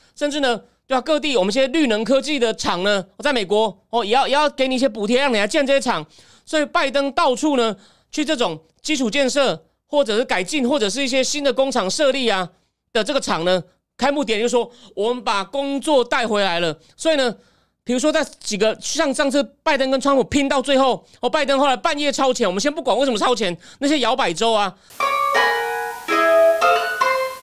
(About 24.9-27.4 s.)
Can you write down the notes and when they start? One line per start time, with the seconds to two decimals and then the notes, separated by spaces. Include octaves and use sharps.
25.00 C#5 D6
25.34 A#4 F#5 G#5 B5
26.08 E4 G#4 D#5
26.61 A4 C5 F5 D#6
26.76 F#6
27.01 C5 C6